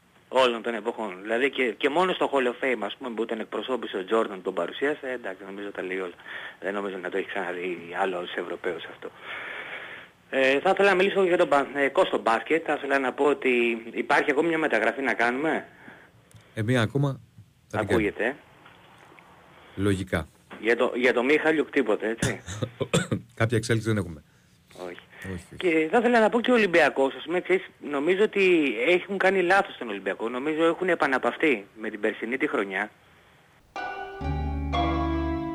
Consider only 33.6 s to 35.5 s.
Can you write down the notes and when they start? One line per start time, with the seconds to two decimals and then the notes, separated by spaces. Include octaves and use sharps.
33.76 G4 F#5
34.21 D2 C#4 G5
34.73 E3 E4 D5 F5 C#6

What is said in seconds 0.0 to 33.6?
όλων των εποχών. Δηλαδή και, και μόνο στο Hall of Fame ας πούμε που ήταν εκπροσώπησε ο Τζόρνταν τον παρουσίασε, εντάξει νομίζω τα λέει όλα. Δεν νομίζω να το έχει ξαναδεί άλλος Ευρωπαίος αυτό. Ε, θα ήθελα να μιλήσω για τον Παναθηναϊκό στο μπάσκετ. Θα ήθελα να πω ότι υπάρχει ακόμη μια μεταγραφή να κάνουμε. Ε, μία ακόμα. θα την Ακούγεται. ε. κάνει. Λογικά. Για το, για το Μίχαλιουκ τίποτε, έτσι. Κάποια εξέλιξη δεν έχουμε. Όχι. Όχι, όχι. Και θα ήθελα να πω και ο Ολυμπιακός, ας πούμε, ξέρεις, νομίζω ότι έχουν κάνει λάθος τον Ολυμπιακό. Νομίζω έχουν επαναπαυτεί με την περσινή τη χρονιά.